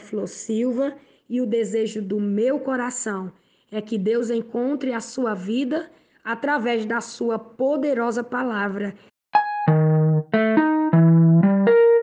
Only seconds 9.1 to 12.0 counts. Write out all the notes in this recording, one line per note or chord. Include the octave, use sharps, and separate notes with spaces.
G#5
D#3
A3
D#4
E3
G3
A#4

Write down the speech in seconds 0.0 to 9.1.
Flor Silva e o desejo do meu coração é que Deus encontre a sua vida através da sua poderosa palavra,